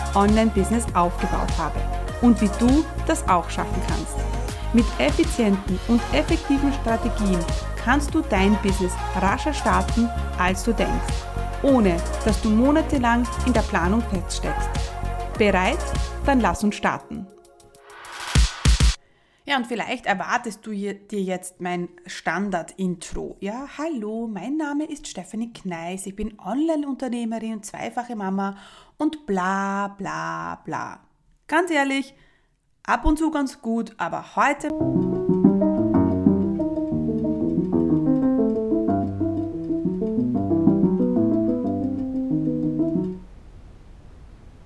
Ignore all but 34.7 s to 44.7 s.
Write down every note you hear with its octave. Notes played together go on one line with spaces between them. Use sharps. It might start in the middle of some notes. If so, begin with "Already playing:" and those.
Already playing: D#4
C2
F#3
F#4
F#3
G3
D#4
A2
F#2
F#2
G3
E3
D#4
D#4
D#2
A3
D#4
E2
F#3
E2
D#3
C4
C4
A3
A3
E4
G2
G2
E4
E4
E3
E4
F#3
A3
B2
G2
E3
G3
F#3
B3
A2
E4
B3
G2
C4
C4
C4
D#3
B3
D#3
E4
F#3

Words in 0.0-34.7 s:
Online-Business aufgebaut habe und wie du das auch schaffen kannst. Mit effizienten und effektiven Strategien kannst du dein Business rascher starten, als du denkst ohne dass du monatelang in der Planung feststeckst. Bereit? Dann lass uns starten. Ja, und vielleicht erwartest du dir jetzt mein Standard-Intro. Ja, hallo, mein Name ist Stephanie Kneis, ich bin Online-Unternehmerin, zweifache Mama und bla bla bla. Ganz ehrlich, ab und zu ganz gut, aber heute